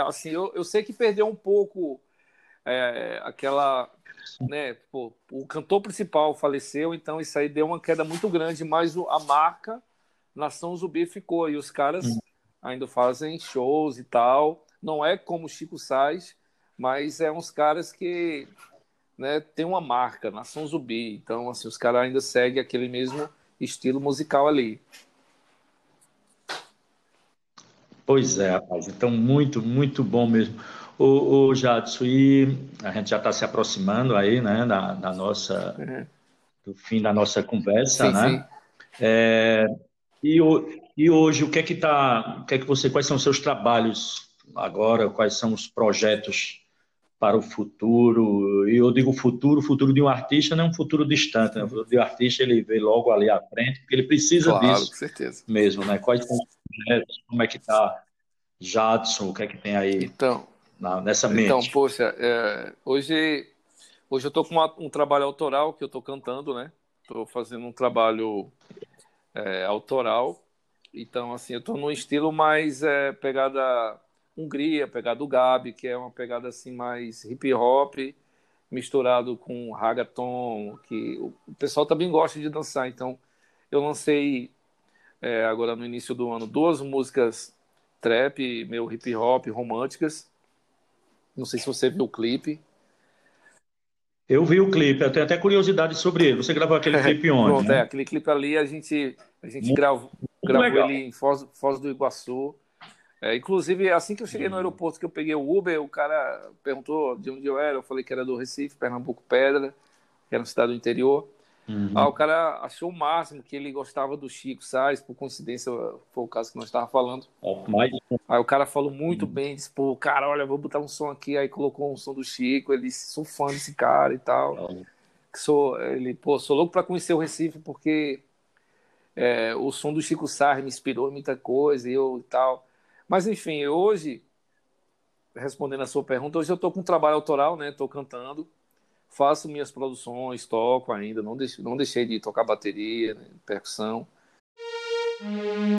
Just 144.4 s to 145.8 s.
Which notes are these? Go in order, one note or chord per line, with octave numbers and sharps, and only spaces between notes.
A#4
G#3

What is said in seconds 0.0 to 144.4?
Assim, eu, eu sei que perdeu um pouco é, aquela né, pô, o cantor principal faleceu, então isso aí deu uma queda muito grande, mas a marca Nação Zumbi ficou e os caras hum. ainda fazem shows e tal. Não é como Chico Sainz, mas é uns caras que né, tem uma marca, Nação Zumbi. Então, assim, os caras ainda seguem aquele mesmo estilo musical ali. Pois é, rapaz. Então, muito, muito bom mesmo. O, o Jadson, e a gente já está se aproximando aí, né, da, da nossa, uhum. do fim da nossa conversa, sim, né? Sim. É, e, e hoje, o que é que tá, o que é que você, quais são os seus trabalhos agora, quais são os projetos para o futuro? E eu digo futuro, o futuro de um artista não é um futuro distante, né? O futuro de um artista ele vê logo ali à frente, porque ele precisa claro, disso com certeza. mesmo, né? Quais são os projetos, como é que está Jadson, o que é que tem aí? Então, na, nessa mente? Então, poxa, é, hoje, hoje eu estou com uma, um trabalho autoral que eu estou cantando, né? Estou fazendo um trabalho é, autoral. Então, assim, eu estou num estilo mais é, pegada Hungria, pegada Gabi, que é uma pegada assim mais hip hop misturado com ragaton, que o pessoal também gosta de dançar. Então, eu lancei é, agora no início do ano duas músicas trap, meu hip hop românticas, não sei se você viu o clipe. Eu vi o clipe, eu tenho até curiosidade sobre ele. Você gravou aquele clipe onde? Pronto, né? é, aquele clipe ali a gente, a gente muito, gravou, gravou ele em Foz, Foz do Iguaçu. É, inclusive, assim que eu cheguei no hum. aeroporto, que eu peguei o Uber, o cara perguntou de onde eu era. Eu falei que era do Recife, Pernambuco Pedra, que era uma cidade do interior. Uhum. Ah, o cara achou o máximo que ele gostava do Chico Sainz, por coincidência foi o caso que nós estávamos falando. Oh, mas... Aí o cara falou muito uhum. bem, disse, pô, cara, olha, vou botar um som aqui, aí colocou um som do Chico, ele disse, sou fã desse cara e tal. Uhum. Sou, ele, pô, sou louco para conhecer o Recife, porque é, o som do Chico Sainz me inspirou em muita coisa e eu e tal. Mas enfim, hoje, respondendo a sua pergunta, hoje eu estou com um trabalho autoral, né? Estou cantando faço minhas produções, toco ainda, não deixei, não deixei de tocar bateria, né, percussão.